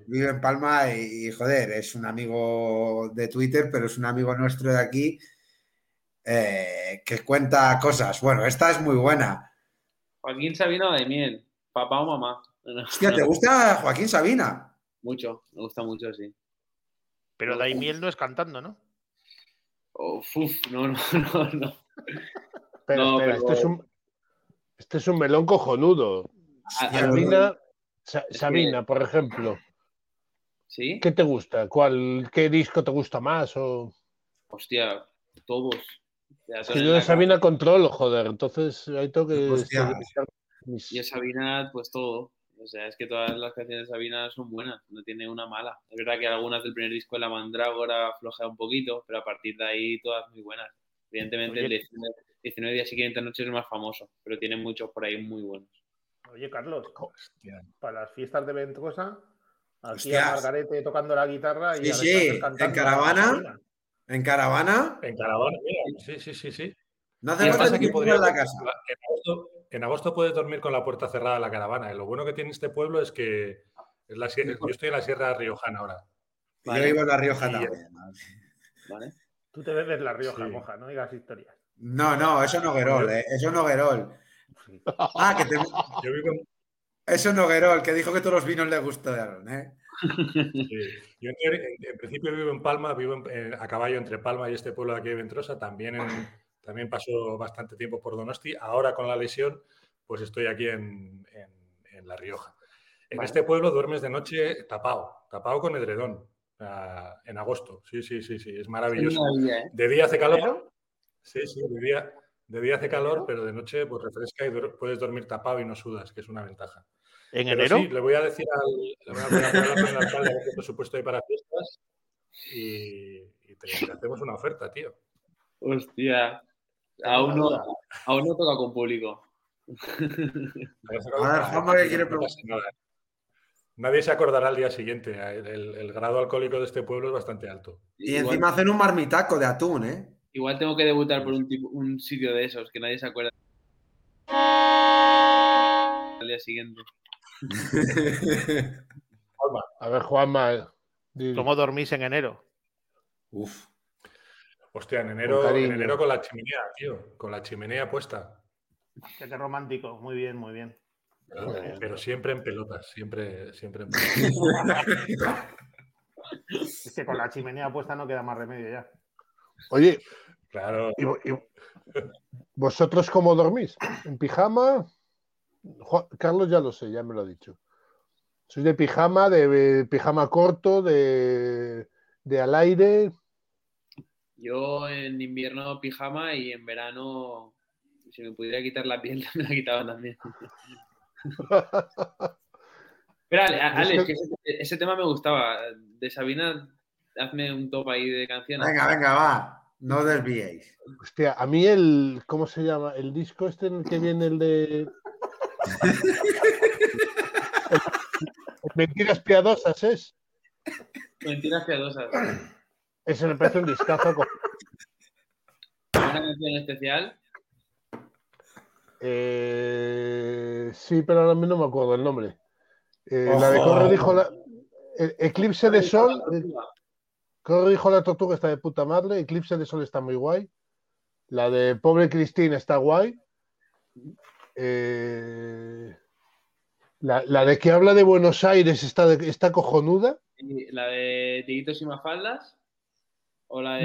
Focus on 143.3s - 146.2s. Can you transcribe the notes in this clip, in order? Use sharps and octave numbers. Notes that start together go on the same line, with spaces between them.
C#4 D#4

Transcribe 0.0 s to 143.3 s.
Vive en Palma y, y, joder, es un amigo de Twitter, pero es un amigo nuestro de aquí eh, que cuenta cosas. Bueno, esta es muy buena. Joaquín Sabina de miel, papá o mamá. Hostia, ¿te gusta Joaquín Sabina? Mucho, me gusta mucho, sí. Pero Daimiel no es cantando, ¿no? Oh, uf, no, no, no, no. Espera, No, espera, pero- este, es un, este es un melón cojonudo. Sa- que- Sabina, por ejemplo, ¿Sí? ¿qué te gusta? ¿Cuál, ¿Qué disco te gusta más? O... Hostia, todos. Es que yo de Sabina controlo, joder, entonces ahí tengo que... Hostia. mis- Y a Sabina, pues todo. O sea, es que todas las canciones de Sabina son buenas, no tiene una mala. Es verdad que algunas del primer disco de La Mandrágora flojea un poquito, pero a partir de ahí todas muy buenas. Evidentemente Oye. el 19, 19 días y 500 noches es más famoso, pero tiene muchos por ahí muy buenos. Oye, Carlos, Hostia. para las fiestas de Ventosa, aquí Hostias. a Margarete tocando la guitarra y Sí, a sí, Alexander en cantando caravana. ¿En caravana? En Caravana, mira. Sí, sí, sí, sí. No hace falta es que podría- en la casa. En agosto, en agosto puedes dormir con la puerta cerrada de la caravana. Y lo bueno que tiene este pueblo es que es la yo estoy en la Sierra Riojana ahora. Yo vivo en La Rioja también. ¿vale? Tú te bebes la Rioja, Sí. moja, no digas historias. No, no, eso no Guerol, eh, eso no Guerol. Ah, que te... Yo vivo Eso no Guerol, que dijo que todos los vinos le gustaron, ¿eh? sí. Yo en, teoría- en- en principio vivo en Palma, vivo en- a caballo entre Palma y este pueblo de aquí de Ventrosa. También, también paso bastante tiempo por Donosti. Ahora con la lesión, pues estoy aquí en, La Rioja. En Vale. este pueblo duermes de noche tapado, tapado con edredón, ah, en agosto. Sí, sí, sí, sí, es maravilloso. maravilla, ¿eh? De día hace calor. Sí, sí, de día, de día hace calor, pero de noche pues refresca y puedes dormir tapado y no sudas, que es una ventaja. ¿En Pero enero? sí, le voy a decir al, le voy a voy a hablar con el alcalde qué presupuesto hay para fiestas y, y te, te hacemos una oferta, tío. Hostia. Aún no, aún no toca con público. A ver, Juanma, ¿qué quiere nada. Nadie se acordará al día siguiente. El, el- el grado alcohólico de este pueblo es bastante alto. Y Igual- encima hacen un marmitaco de atún, ¿eh? Igual tengo que debutar por un, tipo, un sitio de esos, que nadie se acuerda